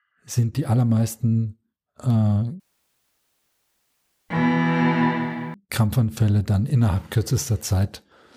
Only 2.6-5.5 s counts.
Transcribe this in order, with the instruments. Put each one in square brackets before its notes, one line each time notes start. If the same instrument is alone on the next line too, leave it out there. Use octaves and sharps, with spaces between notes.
[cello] B2 E3